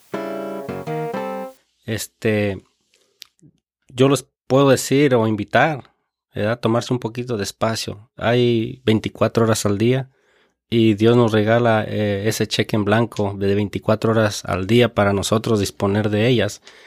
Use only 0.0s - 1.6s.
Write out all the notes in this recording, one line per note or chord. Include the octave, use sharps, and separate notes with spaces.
C#3 G3 D4 E4
F#2 C#3 F#3 A#3
D#3 A#3
G3 C4 A4